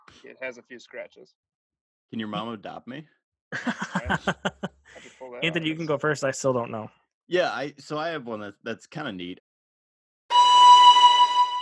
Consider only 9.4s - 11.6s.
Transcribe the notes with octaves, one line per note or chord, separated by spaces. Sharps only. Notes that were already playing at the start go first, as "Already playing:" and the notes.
B5